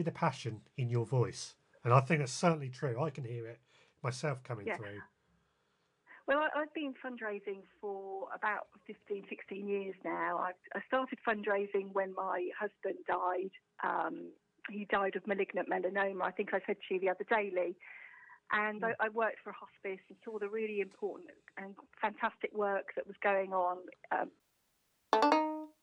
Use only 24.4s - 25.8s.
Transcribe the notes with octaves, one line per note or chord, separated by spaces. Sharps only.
A3
D4
D#4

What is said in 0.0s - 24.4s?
the passion in your voice. And I think that's certainly true. I can hear it myself coming Yeah. through. Well, I've been fundraising for about 15, 16 years now. I, I started fundraising when my husband died. Um, he died of malignant melanoma. I think I said to you the other day, Lee. And I, I worked for a hospice and saw the really important and fantastic work that was going on, um,